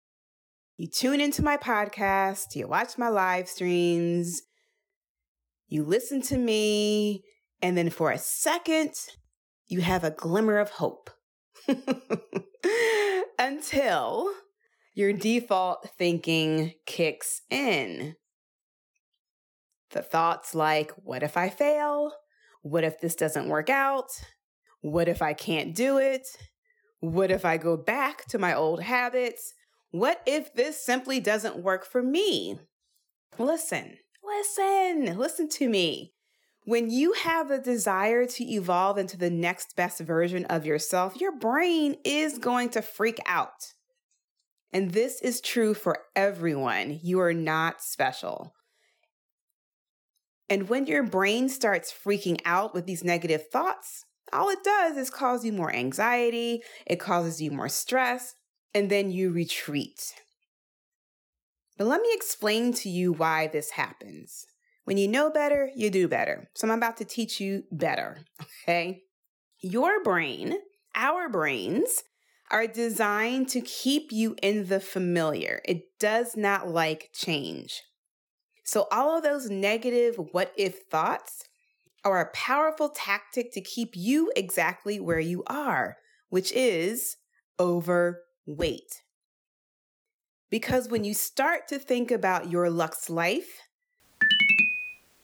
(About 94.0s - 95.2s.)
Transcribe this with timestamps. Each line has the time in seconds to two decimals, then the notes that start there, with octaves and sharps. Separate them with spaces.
94.21 A6
94.31 F#7
94.40 C#7
94.49 E7
94.59 D#7